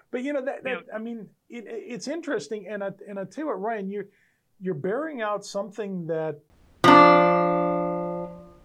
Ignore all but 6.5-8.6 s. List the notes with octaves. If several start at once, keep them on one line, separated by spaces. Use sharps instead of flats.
F3 D4